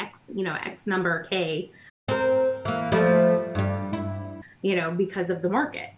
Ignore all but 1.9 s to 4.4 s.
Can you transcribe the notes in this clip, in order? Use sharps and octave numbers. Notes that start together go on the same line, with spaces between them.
C4 A#4
E3 A#3
F3 G3 A3
G2 G3
E4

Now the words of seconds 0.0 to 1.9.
X, you know, X number K,